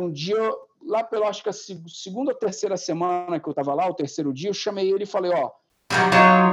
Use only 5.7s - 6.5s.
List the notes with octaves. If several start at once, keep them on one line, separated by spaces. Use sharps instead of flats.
D#3 F#3 G3
F#3 D#4 F4 C#5